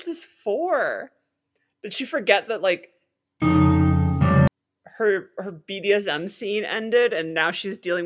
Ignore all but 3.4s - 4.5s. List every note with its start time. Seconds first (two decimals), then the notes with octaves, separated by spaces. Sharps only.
3.42 F2 C#3 D#4
4.21 F2 C#3 G3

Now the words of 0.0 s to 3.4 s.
this for? Did she forget that like